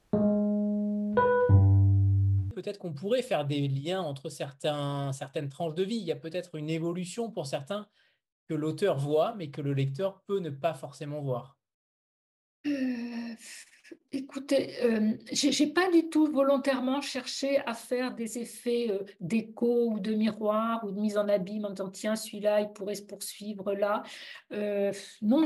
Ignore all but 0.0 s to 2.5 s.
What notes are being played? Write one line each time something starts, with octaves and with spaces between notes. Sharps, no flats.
G#3
B4
G2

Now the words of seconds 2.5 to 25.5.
peut-être qu'on pourrait faire des liens entre certaines tranches de vie. Il y a peut-être une évolution pour certains que l'auteur voit, mais que le lecteur peut ne pas forcément voir. Euh, écoutez, euh, je n'ai pas du tout volontairement cherché à faire des effets euh, d'écho ou de miroir ou de mise en abîme en disant tiens, celui-là, il pourrait se poursuivre là. non,